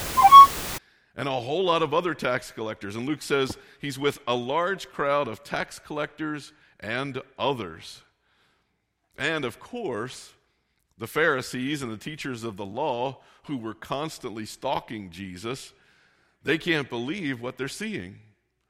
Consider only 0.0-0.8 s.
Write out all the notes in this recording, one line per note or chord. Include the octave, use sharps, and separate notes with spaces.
C6
G5
C#6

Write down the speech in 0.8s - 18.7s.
and a whole lot of other tax collectors. And Luke says he's with a large crowd of tax collectors and others. And of course, the Pharisees and the teachers of the law, who were constantly stalking Jesus, they can't believe what they're seeing.